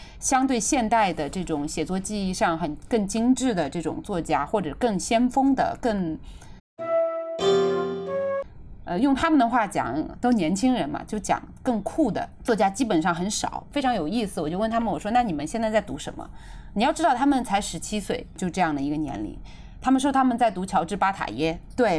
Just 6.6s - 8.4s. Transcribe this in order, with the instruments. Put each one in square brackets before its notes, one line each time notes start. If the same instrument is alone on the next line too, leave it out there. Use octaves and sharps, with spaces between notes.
[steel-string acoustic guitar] E4 F#4 [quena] E5
[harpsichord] F2 G4 D5 [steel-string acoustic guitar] C#3 B3 C#5 [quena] F4
[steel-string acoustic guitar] G2 [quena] C#5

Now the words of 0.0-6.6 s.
相对现代的这种写作技艺上很更精致的这种作家，或者更先锋的更。